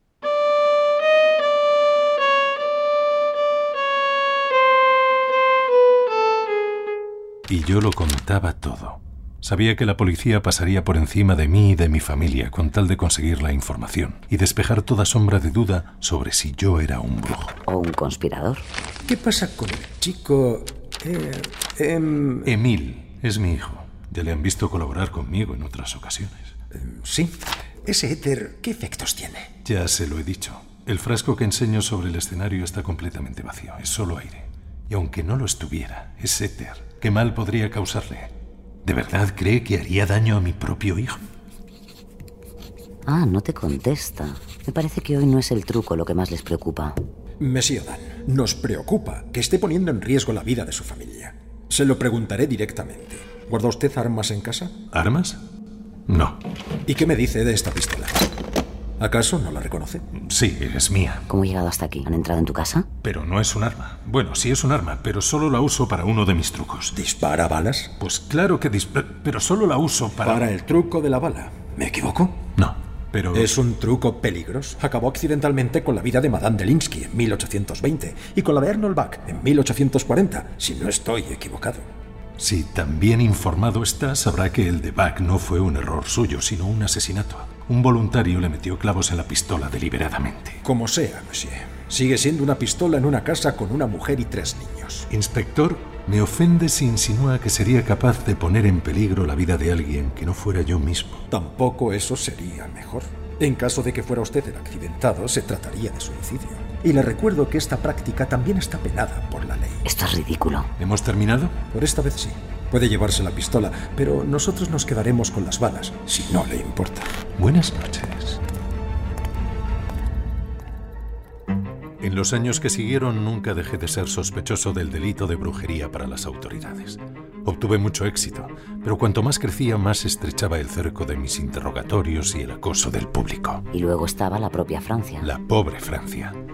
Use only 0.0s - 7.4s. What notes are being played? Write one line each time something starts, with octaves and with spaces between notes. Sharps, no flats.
D5
D#5
D5
C#5
D5
D5
C#5
C5
C5
B4
A4
G#4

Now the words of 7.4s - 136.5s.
Y yo lo contaba todo. Sabía que la policía pasaría por encima de mí y de mi familia con tal de conseguir la información y despejar toda sombra de duda sobre si yo era un brujo. O un conspirador. ¿Qué pasa con el chico... Eh, em, Emil es mi hijo. Ya le han visto colaborar conmigo en otras ocasiones. em, sí. Ese éter, ¿qué efectos tiene? Ya se lo he dicho. El frasco que enseño sobre el escenario está completamente vacío. Es solo aire. Y aunque no lo estuviera, es éter. ¿Qué mal podría causarle? ¿De verdad cree que haría daño a mi propio hijo? Ah, no te contesta. Me parece que hoy no es el truco lo que más les preocupa. Monsieur Dan, nos preocupa que esté poniendo en riesgo la vida de su familia. Se lo preguntaré directamente. ¿Guarda usted armas en casa? ¿Armas? No. ¿Y qué me dice de esta pistola? ¿Acaso no la reconoce? Sí, es mía. ¿Cómo he llegado hasta aquí? ¿Han entrado en tu casa? Pero no es un arma. Bueno, sí es un arma, pero solo la uso para uno de mis trucos. ¿Dispara balas? Pues claro que dispara, pero solo la uso para... Para el truco de la bala. ¿Me equivoco? No, pero... Es un truco peligroso. Acabó accidentalmente con la vida de Madame de Linsky en 1820 y con la de Arnold Bach en 1840, si no estoy equivocado. Si tan bien informado está, sabrá que el de Bach no fue un error suyo, sino un asesinato. Un voluntario le metió clavos en la pistola deliberadamente. Como sea, monsieur. Sigue siendo una pistola en una casa con una mujer y tres niños. Inspector, me ofende si insinúa que sería capaz de poner en peligro la vida de alguien que no fuera yo mismo. Tampoco eso sería mejor. En caso de que fuera usted el accidentado, se trataría de suicidio. Y le recuerdo que esta práctica también está penada por la ley. Esto es ridículo. ¿Hemos terminado? Por esta vez sí. Puede llevarse la pistola, pero nosotros nos quedaremos con las balas, si no le importa. Buenas noches. En los años que siguieron nunca dejé de ser sospechoso del delito de brujería para las autoridades. Obtuve mucho éxito, pero cuanto más crecía más estrechaba el cerco de mis interrogatorios y el acoso del público. Y luego estaba la propia Francia. La pobre Francia.